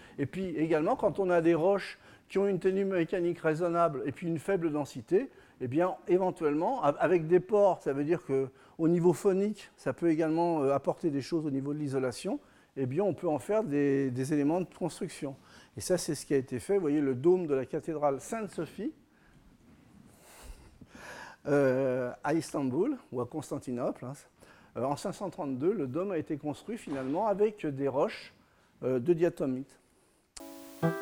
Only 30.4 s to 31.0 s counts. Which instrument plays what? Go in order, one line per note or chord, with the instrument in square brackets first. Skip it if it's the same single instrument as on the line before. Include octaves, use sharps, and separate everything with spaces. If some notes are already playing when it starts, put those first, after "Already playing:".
Already playing: [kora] C#4 E4
[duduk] E3 [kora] E4 G4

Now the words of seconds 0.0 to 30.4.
Et puis également, quand on a des roches qui ont une tenue mécanique raisonnable et puis une faible densité, eh bien, éventuellement, avec des pores, ça veut dire qu'au niveau phonique, ça peut également euh, apporter des choses au niveau de l'isolation, eh bien, on peut en faire des éléments de construction. Et ça, c'est ce qui a été fait. Vous voyez le dôme de la cathédrale Sainte-Sophie euh, à Istanbul ou à Constantinople. Hein. Euh, en 532, le dôme a été construit finalement avec des roches euh, de diatomite.